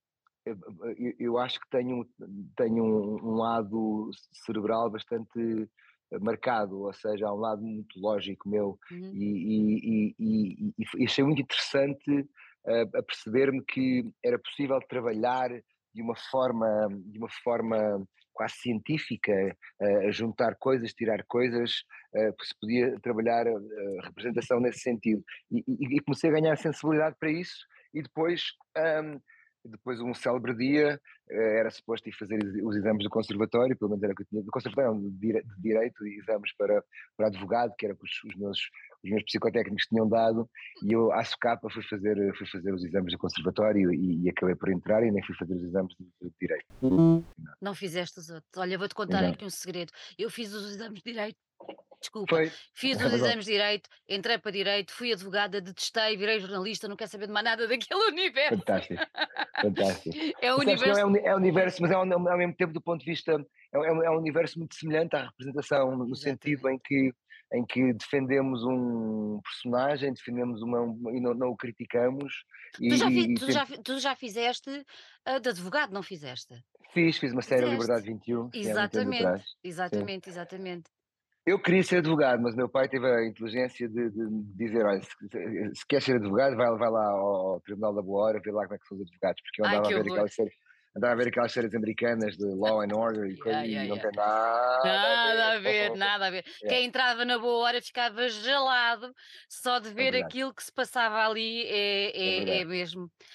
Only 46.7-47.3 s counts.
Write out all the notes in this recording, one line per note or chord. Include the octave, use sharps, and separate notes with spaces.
C3
F#2
E3